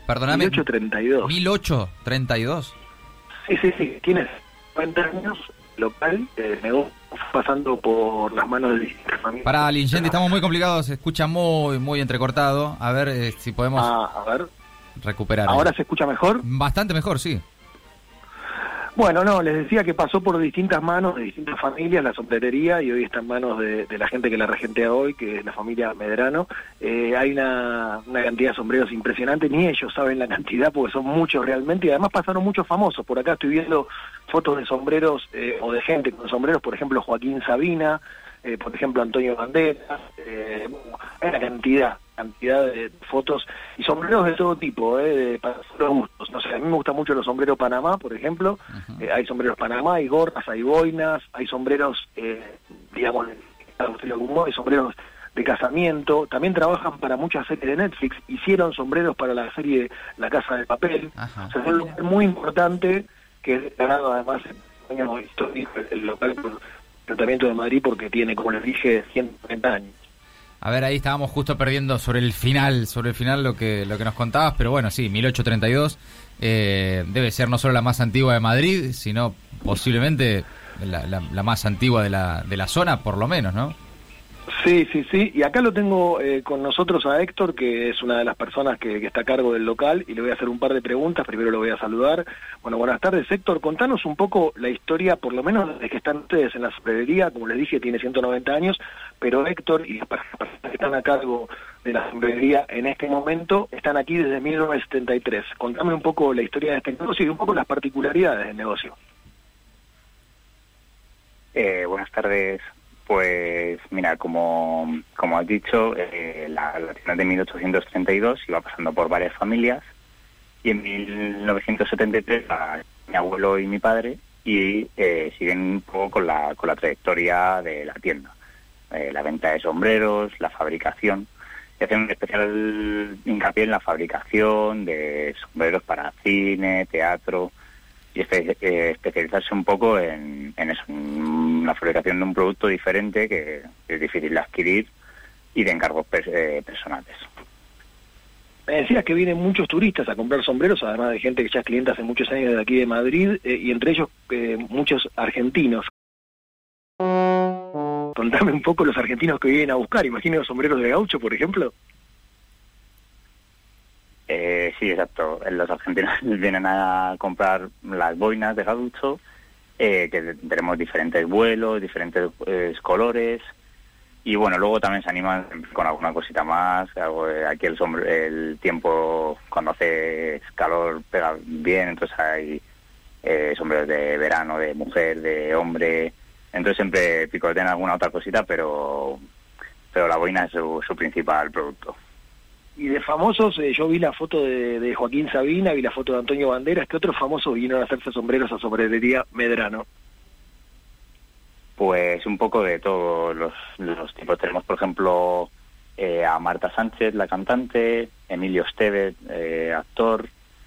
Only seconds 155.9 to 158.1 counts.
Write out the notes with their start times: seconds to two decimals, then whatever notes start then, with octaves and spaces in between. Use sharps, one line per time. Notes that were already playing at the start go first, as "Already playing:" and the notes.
157.00 F#3
157.74 D3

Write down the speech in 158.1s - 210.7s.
Contame un poco los argentinos que vienen a buscar. Imagino los sombreros de gaucho, por ejemplo. Eh, sí, exacto. Los argentinos vienen a comprar las boinas de gaucho, eh, que tenemos diferentes vuelos, diferentes eh, colores. Y bueno, luego también se animan con alguna cosita más. Aquí el, sombre- el tiempo, cuando hace calor, pega bien. Entonces hay eh, sombreros de verano, de mujer, de hombre. Entonces siempre picotean alguna otra cosita, pero, pero la boina es su, su principal producto. Y de famosos, eh, yo vi la foto de, Joaquín Sabina, vi la foto de Antonio Banderas. ¿Qué otros famosos vinieron a hacerse sombreros a sombrerería Medrano? Pues un poco de todos los, tipos. Tenemos, por ejemplo, eh, a Marta Sánchez, la cantante, Emilio Estevez, eh, actor,